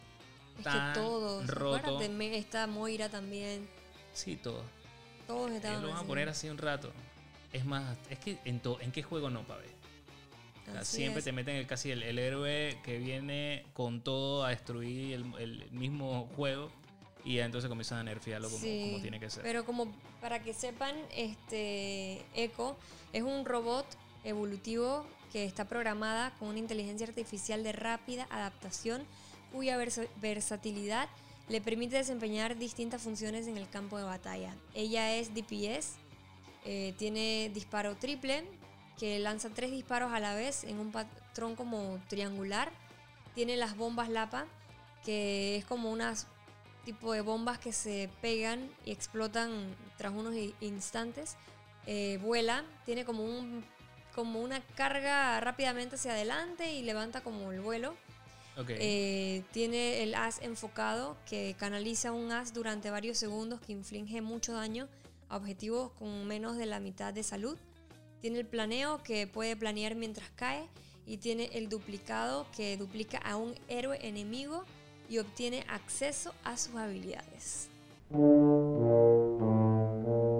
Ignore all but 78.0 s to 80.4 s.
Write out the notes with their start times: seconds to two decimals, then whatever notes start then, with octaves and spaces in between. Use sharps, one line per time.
78.13 D3
78.76 A#2
79.39 A2
80.03 A#2